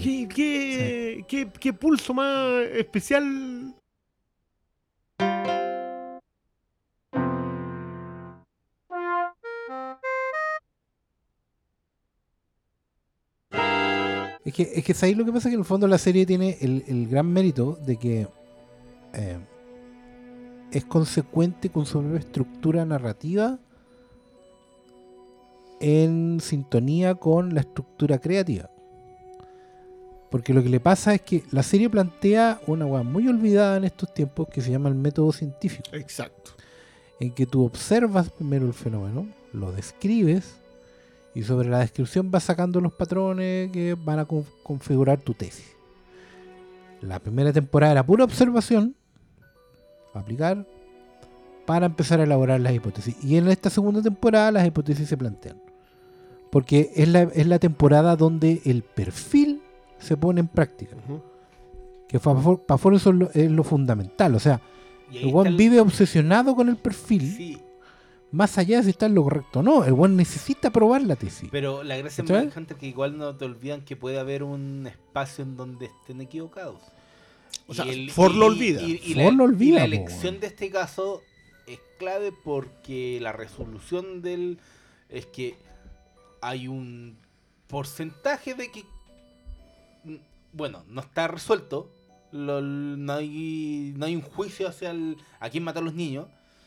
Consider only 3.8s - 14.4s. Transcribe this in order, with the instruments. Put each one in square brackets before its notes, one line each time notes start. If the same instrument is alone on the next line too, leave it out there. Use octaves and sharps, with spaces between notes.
[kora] G3 F4
C4 F4
[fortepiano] F2 C3 B3 C4
[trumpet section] F4
[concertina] A#4
C4
C5
D#5
[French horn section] G2 [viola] E4 G5 [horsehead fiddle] G#4 F5 [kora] A#4 E5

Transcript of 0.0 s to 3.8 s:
¿Qué, qué, qué- qué pulso más especial?